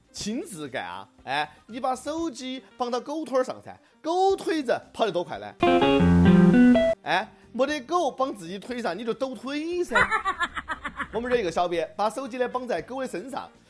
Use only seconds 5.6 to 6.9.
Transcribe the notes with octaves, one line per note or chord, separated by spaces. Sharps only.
C4 F4
C#4 G#4
F2
F3 G3
B3
E5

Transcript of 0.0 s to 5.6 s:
亲自干啊！哎，你把手机绑到狗腿上噻，狗腿子跑得多快呢？